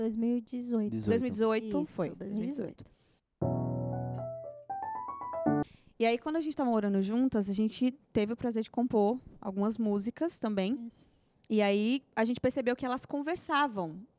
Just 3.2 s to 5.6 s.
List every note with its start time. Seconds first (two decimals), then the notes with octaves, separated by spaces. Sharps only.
3.41 E2 B2 F#3 C#4 E5
3.93 F#5
4.18 E5
4.44 D5
4.70 G5
4.82 A5
4.95 B5
5.08 C#6
5.21 B5
5.33 E5
5.46 D3 A3 D4 F#5